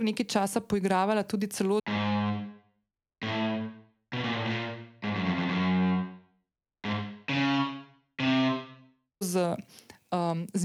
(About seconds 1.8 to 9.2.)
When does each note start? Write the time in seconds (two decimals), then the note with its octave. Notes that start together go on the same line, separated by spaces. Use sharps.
1.88 G#2
3.23 A2
4.13 B2
4.24 A#2
4.35 A2
4.45 A#2
5.04 G#2
5.16 F#2
5.26 F2
5.38 F2
5.49 F#2
6.85 G#2
7.29 C#3
8.20 C3